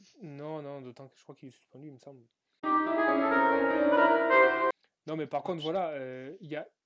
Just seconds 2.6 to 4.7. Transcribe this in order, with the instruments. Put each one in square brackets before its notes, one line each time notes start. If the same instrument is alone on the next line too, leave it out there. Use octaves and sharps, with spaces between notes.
[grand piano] D#4 [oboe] G4
[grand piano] E4
[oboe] G#4
[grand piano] C#4
[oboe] A4
[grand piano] C4 [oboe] A#4
[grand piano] C#4
D#4
D4
[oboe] B4
[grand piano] E4 [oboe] A#4
[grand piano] G4 [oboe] C5
[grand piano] F#4